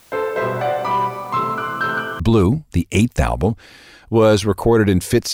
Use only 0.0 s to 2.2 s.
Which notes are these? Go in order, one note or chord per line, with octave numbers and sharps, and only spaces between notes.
A4 C5
B2 G3 C5 E5
D5 F#5
B2 G3 B5 D6
C3 E3 A3 C6 E6
D6 F#6
C3 E3 A3 E6 G6
D6 F#6